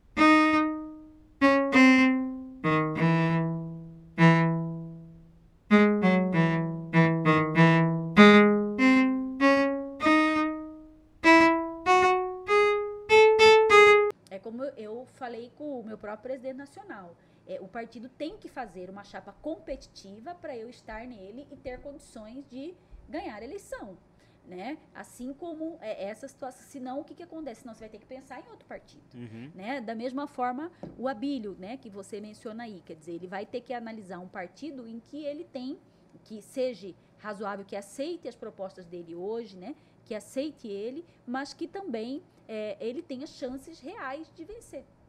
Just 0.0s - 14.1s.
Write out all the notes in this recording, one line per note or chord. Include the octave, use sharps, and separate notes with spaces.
D#4
C#4
C4
D#3
E3
E3
G#3
F#3
E3
E3
D#3
E3
G#3
C4
C#4
D#4
E4
F#4
G#4
A4
A4
G#4